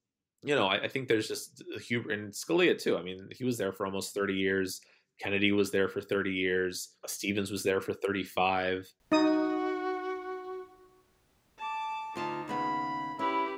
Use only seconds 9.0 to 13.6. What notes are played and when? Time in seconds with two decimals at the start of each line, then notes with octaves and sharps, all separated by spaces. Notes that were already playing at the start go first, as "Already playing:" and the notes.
9.12 D#4 F#4 D#6
11.58 A5 D6
12.15 D2 D#4 F4 A5
12.48 D#2 C#3 B3 B5
13.19 C#4 E4 G4 B4